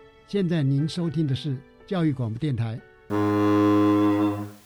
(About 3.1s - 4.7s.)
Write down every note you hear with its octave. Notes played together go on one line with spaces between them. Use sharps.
G#2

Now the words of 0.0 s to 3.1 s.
现在您收听的是教育广播电台，